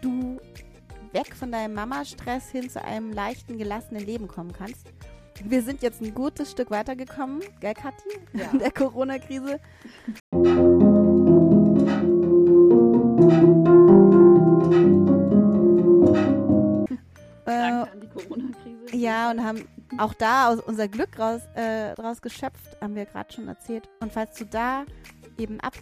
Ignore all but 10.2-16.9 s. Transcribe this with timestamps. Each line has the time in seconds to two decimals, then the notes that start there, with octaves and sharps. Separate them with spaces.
10.33 F2
10.57 F2
10.80 G#3
11.04 F2
11.27 E3
11.51 G#3
11.76 C#4
11.98 F3
12.23 F3
12.47 F3
12.70 A#3
12.94 A#3
13.18 E3
13.41 E3
13.65 F4
13.88 G3
14.12 F4
14.35 E3
14.60 F3
14.83 G2
15.07 C#4
15.31 G#3
15.54 F3
15.78 F3
16.02 G#2
16.26 C#4
16.49 G#2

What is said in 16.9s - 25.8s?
Äh, an die Corona-Krise. ja, und haben auch da aus unser Glück raus, äh, draus geschöpft, haben wir gerade schon erzählt. Und falls du da eben up